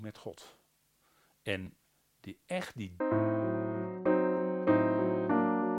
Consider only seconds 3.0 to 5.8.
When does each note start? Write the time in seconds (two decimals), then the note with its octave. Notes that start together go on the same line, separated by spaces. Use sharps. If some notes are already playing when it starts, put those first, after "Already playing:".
Already playing: C4 D#4
3.11 A2
3.43 F#3
3.75 F#3
4.05 F#3 C4 D#4
4.37 F#3
4.67 A2 C4 D#4
4.98 F#3
5.29 F#3 A#3 D4
5.62 F#3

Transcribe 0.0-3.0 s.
met God. En die echt die